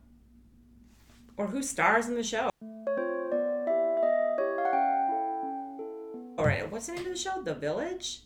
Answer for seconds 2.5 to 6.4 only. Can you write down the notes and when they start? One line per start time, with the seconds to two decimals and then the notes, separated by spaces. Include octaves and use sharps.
2.61 A3
2.87 C#5
2.97 C4 F4 C5
3.32 B3 D5
3.67 E4 G4 E5
3.97 E5
4.03 B3 D#5
4.38 E4 G4 C#5
4.58 F5
4.65 F#5
4.73 C#4 G5
5.08 E4 A4
5.43 C#4
5.79 E4 A4
6.14 B3